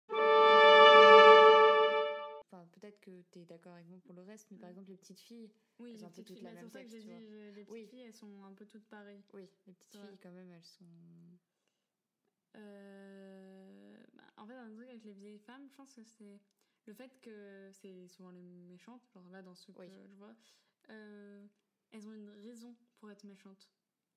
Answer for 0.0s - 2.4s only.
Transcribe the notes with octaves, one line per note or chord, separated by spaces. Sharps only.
A4 D5